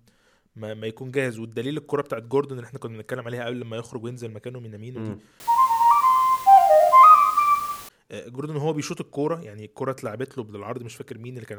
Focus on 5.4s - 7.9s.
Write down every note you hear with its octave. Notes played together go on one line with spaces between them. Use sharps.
A#5
C6
A#5
A#5
D6
C6
G5
F5
D#5
F5
C6
D#6
D6
D6